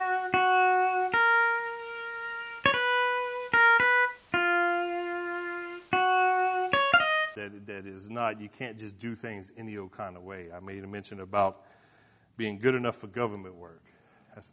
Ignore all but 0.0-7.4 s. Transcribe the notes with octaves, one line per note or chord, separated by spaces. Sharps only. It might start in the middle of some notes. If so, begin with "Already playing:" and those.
Already playing: F#4
F#4
A#4
C#5
B4
A#4
B4
F4
F#4
C#5
F5
D#5